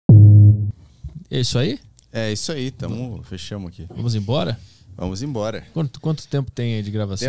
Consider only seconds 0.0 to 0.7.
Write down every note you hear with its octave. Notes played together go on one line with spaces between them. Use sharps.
G#2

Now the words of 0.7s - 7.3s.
É isso aí? É isso aí, tamo, fechamos aqui. Vamos embora? Vamos embora. Quanto, quanto tempo tem aí de gravação?